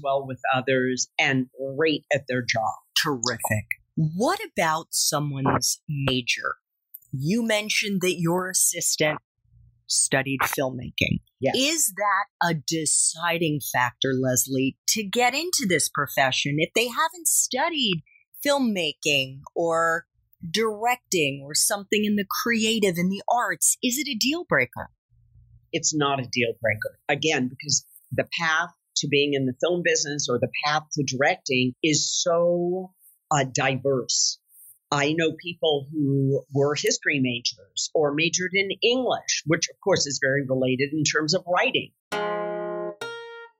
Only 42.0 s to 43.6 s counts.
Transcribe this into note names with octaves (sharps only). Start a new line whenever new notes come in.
F3 G#3
A#4